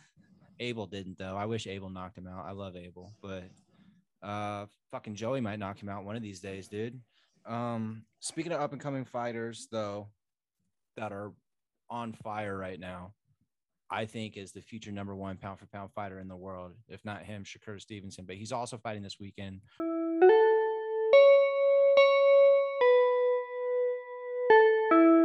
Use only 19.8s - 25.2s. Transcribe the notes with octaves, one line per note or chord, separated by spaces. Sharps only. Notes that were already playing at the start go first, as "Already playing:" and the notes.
Already playing: E4
F#4
A4
C#5
C#5
B4
A4
E4